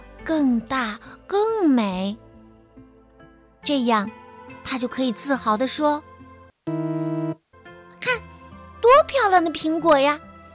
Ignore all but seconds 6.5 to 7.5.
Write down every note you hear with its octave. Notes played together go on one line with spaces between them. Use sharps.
D#3 E4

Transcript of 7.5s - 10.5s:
：“看。”多漂亮的苹果呀！